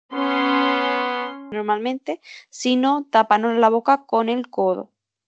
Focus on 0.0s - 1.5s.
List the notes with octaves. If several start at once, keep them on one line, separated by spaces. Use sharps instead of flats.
B3 C#4 C6